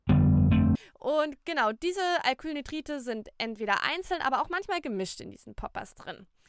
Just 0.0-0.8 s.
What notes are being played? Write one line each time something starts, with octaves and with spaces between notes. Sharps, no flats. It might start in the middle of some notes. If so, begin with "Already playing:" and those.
G1 F2 D3 G3 B3
A3 C4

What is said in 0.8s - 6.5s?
Und genau, diese Alkylnitrite sind entweder einzeln, aber auch manchmal gemischt in diesen Poppers drin.